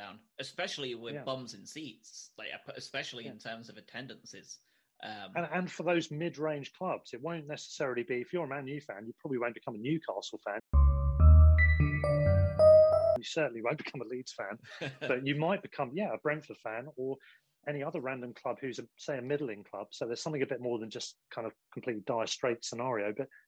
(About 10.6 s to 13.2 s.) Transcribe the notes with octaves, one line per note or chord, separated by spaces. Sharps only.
C#2
D#2
B6
D3
D5
F#2
D#5
E5